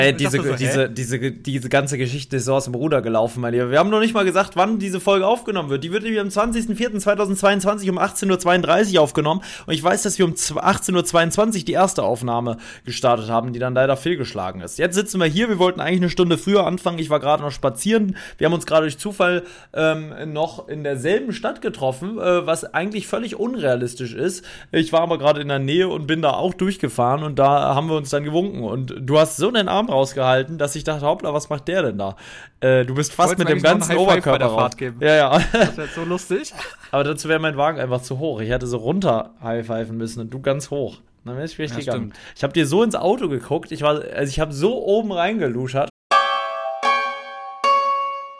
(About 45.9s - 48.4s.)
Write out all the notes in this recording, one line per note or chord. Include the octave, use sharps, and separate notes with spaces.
C#5 E5 G5 D6
C#5 G5 C#6
C#5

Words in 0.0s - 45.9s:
Ey, diese, so, diese, diese, diese ganze Geschichte ist so aus dem Ruder gelaufen, mein Lieber. Wir haben noch nicht mal gesagt, wann diese Folge aufgenommen wird. Die wird nämlich am 20.04.2022 um 18.32 Uhr aufgenommen. Und ich weiß, dass wir um 18.22 Uhr die erste Aufnahme gestartet haben, die dann leider fehlgeschlagen ist. Jetzt sitzen wir hier, wir wollten eigentlich eine Stunde früher anfangen. Ich war gerade noch spazieren. Wir haben uns gerade durch Zufall ähm, noch in derselben Stadt getroffen, äh, was eigentlich völlig unrealistisch ist. Ich war aber gerade in der Nähe und bin da auch durchgefahren und und da haben wir uns dann gewunken. Und du hast so einen Arm rausgehalten, dass ich dachte, hoppla, was macht der denn da? Äh, du bist fast mit dem ganzen Oberkörper raus. Ja, ja. Das wäre so lustig. Aber dazu wäre mein Wagen einfach zu hoch. Ich hätte so runter high-pfeifen müssen und du ganz hoch. Dann wäre ich richtig ja, Ich habe dir so ins Auto geguckt, ich war, also ich habe so oben reingeluschert